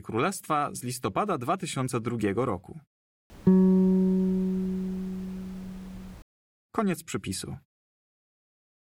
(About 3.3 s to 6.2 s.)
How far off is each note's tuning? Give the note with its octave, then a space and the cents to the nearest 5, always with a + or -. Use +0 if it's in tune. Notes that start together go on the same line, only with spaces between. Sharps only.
F#3 +20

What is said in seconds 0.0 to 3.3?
królestwa z listopada 2002 roku.